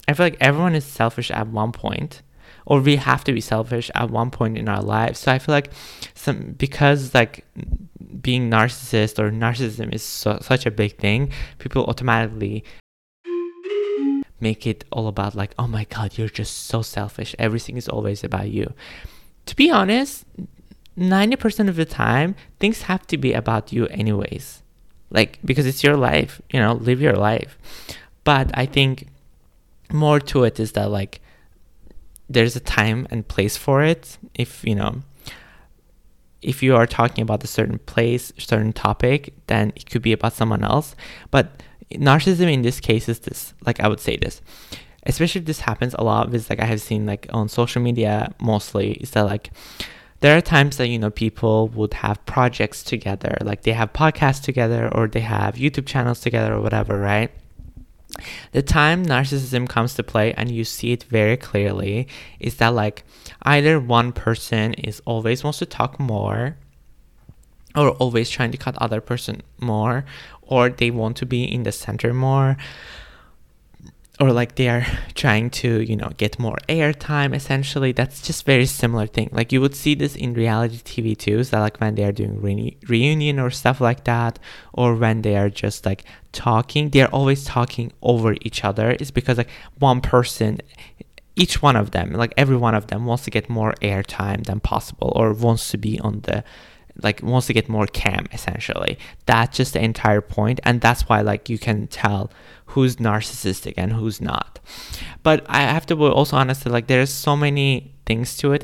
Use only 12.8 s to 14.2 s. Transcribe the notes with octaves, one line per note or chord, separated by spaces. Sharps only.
F4
F#4
G#4
G#4
C#4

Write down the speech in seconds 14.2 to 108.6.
make it all about like, oh my god, you're just so selfish. Everything is always about you. To be honest, 90% of the time, things have to be about you anyways. Like because it's your life, you know, live your life. But I think more to it is that like there's a time and place for it. If you know, if you are talking about a certain place, certain topic, then it could be about someone else. But narcissism in this case is this. Like I would say this, especially if this happens a lot. Is like I have seen like on social media mostly. Is that like there are times that you know people would have projects together, like they have podcasts together or they have YouTube channels together or whatever, right? The time narcissism comes to play and you see it very clearly is that like either one person is always wants to talk more or always trying to cut other person more or they want to be in the center more or like they are trying to you know get more airtime essentially that's just very similar thing. Like you would see this in reality tv too so like when they are doing re- reunion or stuff like that or when they are just like talking they're always talking over each other it's because like one person each one of them like every one of them wants to get more airtime than possible or wants to be on the like wants to get more cam essentially. That's just the entire point and that's why like you can tell who's narcissistic and who's not. But i have to be also honest that like there's so many things to it.